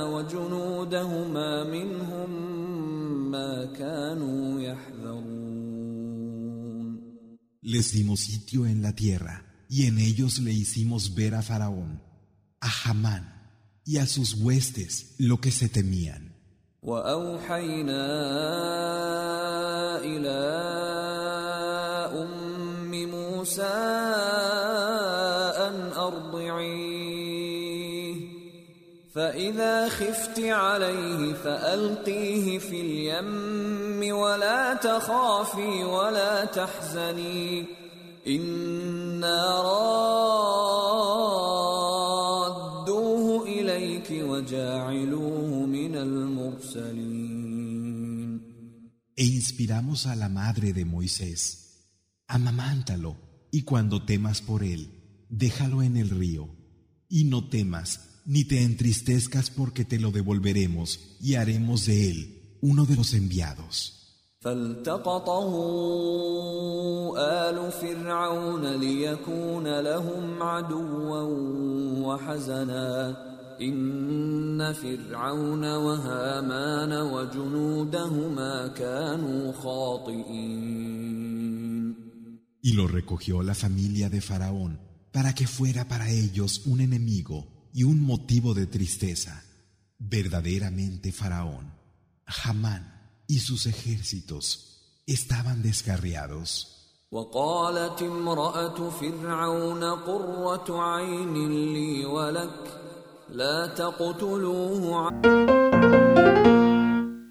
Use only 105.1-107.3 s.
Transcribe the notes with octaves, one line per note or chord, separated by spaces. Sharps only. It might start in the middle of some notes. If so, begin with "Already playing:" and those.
Already playing: C2 A#2
A#3 A#4
C4 C5
A#1 A#2 F3 C5
A#4
C4 C5
F4
G4
G#4
A#3 A#4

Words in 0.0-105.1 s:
وجنودهما منهم ما كانوا يحذرون Les dimos sitio en la tierra, y en ellos le hicimos ver a Faraón, a Hamán y a sus huestes lo que se temían. وأوحينا إلى أم موسى أن أرضعيه. فإذا خفت عليه فألقيه في اليم ولا تخافي ولا تحزني. إنا رادوه إليك وجاعلوه من المرسلين. E inspiramos a la madre de Moisés. Amamántalo, y cuando temas por él, déjalo en el río. Y no temas, ni te entristezcas porque te lo devolveremos y haremos de él uno de los enviados. فالتقطه آل فرعون ليكون لهم عدوا وحزنا إن فرعون وهامان وجنودهما كانوا خاطئين Y lo recogió la familia de Faraón para que fuera para ellos un enemigo y un motivo de tristeza. Verdaderamente Faraón, Hamán y sus ejércitos estaban descarriados. وقالت امرأة فرعون قرة عين لي ولك لا تقتلوه